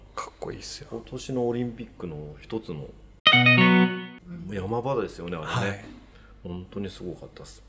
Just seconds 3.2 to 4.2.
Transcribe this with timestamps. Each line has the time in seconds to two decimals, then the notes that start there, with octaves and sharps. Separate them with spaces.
3.27 D#5
3.33 B2 F#5
3.46 D#5
3.58 F#3 B3 C#5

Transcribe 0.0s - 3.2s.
かっこいいっすよ。今年のオリンピックの一つの